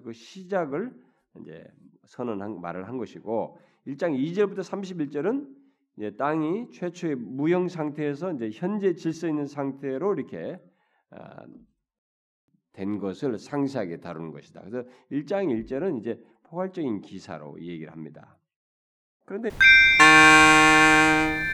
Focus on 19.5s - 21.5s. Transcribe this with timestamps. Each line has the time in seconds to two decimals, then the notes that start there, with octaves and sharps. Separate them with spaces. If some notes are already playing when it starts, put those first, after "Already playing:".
19.61 G6 C7 D7
20.00 D#3 A6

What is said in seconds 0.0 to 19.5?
그 시작을 이제 선언한 말을 한 것이고 1장 2절부터 31절은 이제 땅이 최초의 무형 상태에서 이제 현재 질서 있는 상태로 이렇게 아, 된 것을 상세하게 다루는 것이다. 그래서 1장 1절은 이제 포괄적인 기사로 얘기를 합니다. 그런데